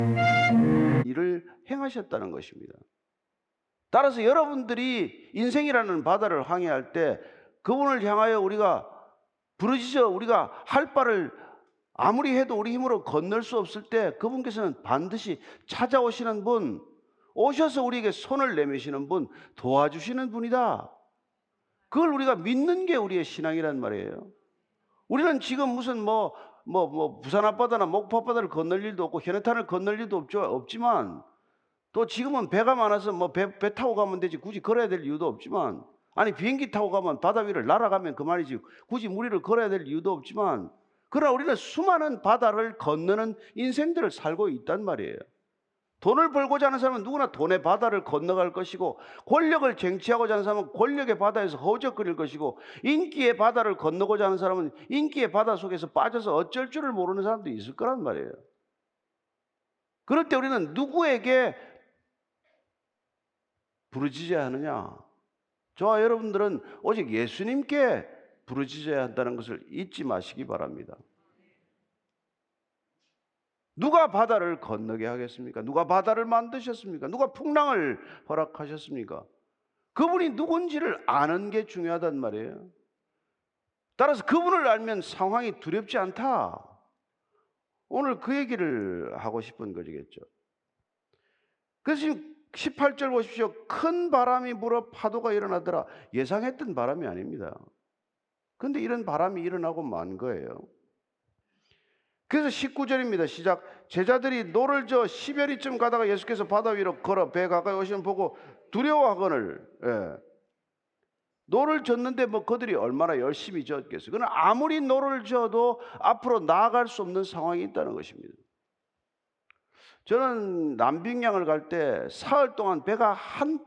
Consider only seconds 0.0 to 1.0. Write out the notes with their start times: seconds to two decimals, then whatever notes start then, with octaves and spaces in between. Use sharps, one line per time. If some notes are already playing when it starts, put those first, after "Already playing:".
Already playing: A#2 A#3
0.20 F5
0.51 C3 D#3 A#3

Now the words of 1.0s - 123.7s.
일을 행하셨다는 것입니다. 따라서 여러분들이 인생이라는 바다를 항해할 때 그분을 향하여 우리가 부르짖어 우리가 할 바를 아무리 해도 우리 힘으로 건널 수 없을 때 그분께서는 반드시 찾아오시는 분, 오셔서 우리에게 손을 내미시는 분, 도와주시는 분이다. 그걸 우리가 믿는 게 우리의 신앙이란 말이에요. 우리는 지금 무슨 뭐, 뭐, 뭐, 부산 앞바다나 목포 앞바다를 건널 일도 없고, 현해탄을 건널 일도 없죠, 없지만, 또 지금은 배가 많아서 뭐 배, 배 타고 가면 되지, 굳이 걸어야 될 이유도 없지만, 아니, 비행기 타고 가면 바다 위를 날아가면 그만이지, 굳이 무리를 걸어야 될 이유도 없지만, 그러나 우리는 수많은 바다를 건너는 인생들을 살고 있단 말이에요. 돈을 벌고자 하는 사람은 누구나 돈의 바다를 건너갈 것이고 권력을 쟁취하고자 하는 사람은 권력의 바다에서 허우적거릴 것이고 인기의 바다를 건너고자 하는 사람은 인기의 바다 속에서 빠져서 어쩔 줄을 모르는 사람도 있을 거란 말이에요. 그럴 때 우리는 누구에게 부르짖어야 하느냐? 저와 여러분들은 오직 예수님께 부르짖어야 한다는 것을 잊지 마시기 바랍니다. 누가 바다를 건너게 하겠습니까? 누가 바다를 만드셨습니까? 누가 풍랑을 허락하셨습니까? 그분이 누군지를 아는 게 중요하단 말이에요. 따라서 그분을 알면 상황이 두렵지 않다. 오늘 그 얘기를 하고 싶은 거겠죠. 그래서 지금 18절 보십시오. 큰 바람이 불어 파도가 일어나더라. 예상했던 바람이 아닙니다. 근데 이런 바람이 일어나고 만 거예요. 그래서 19절입니다. 시작. 제자들이 노를 저어 십여 리쯤 가다가 예수께서 바다 위로 걸어 배 가까이 오심을 보고 두려워하거늘. 예. 노를 젓는데 뭐 그들이 얼마나 열심히 젓겠어요. 그러나 아무리 노를 저어도 앞으로 나아갈 수 없는 상황이 있다는 것입니다. 저는 남빙양을 갈때 사흘 동안 배가 한